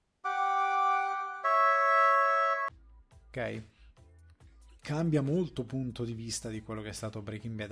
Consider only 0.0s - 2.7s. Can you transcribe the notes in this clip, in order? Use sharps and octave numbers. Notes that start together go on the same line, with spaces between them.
G4 F#5 D6
C#5 E5